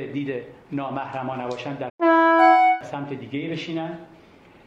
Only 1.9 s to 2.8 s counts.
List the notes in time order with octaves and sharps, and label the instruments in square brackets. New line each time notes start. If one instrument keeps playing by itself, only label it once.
[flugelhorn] E4
[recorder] F#5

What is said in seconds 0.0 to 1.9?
دید نامحرما نباشن در